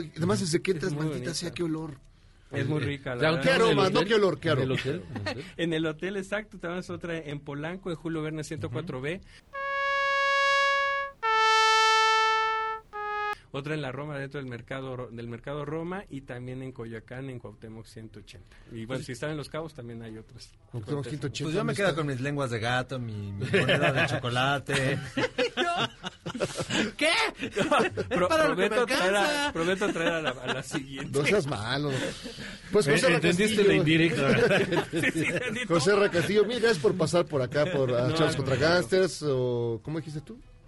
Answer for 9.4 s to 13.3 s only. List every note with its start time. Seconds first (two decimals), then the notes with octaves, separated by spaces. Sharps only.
9.56 C#5
11.25 A4
12.94 G#4